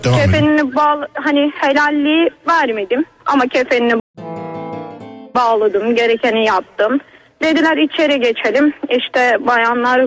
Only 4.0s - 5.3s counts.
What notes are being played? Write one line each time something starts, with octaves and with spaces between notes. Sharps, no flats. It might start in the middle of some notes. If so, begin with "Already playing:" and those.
E3 F3 A3
G3 A#3
A3 C4
A#3 D4
D4
A3 C4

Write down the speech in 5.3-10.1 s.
bağladım gerekeni yaptım. Dediler içeri geçelim işte bayanlar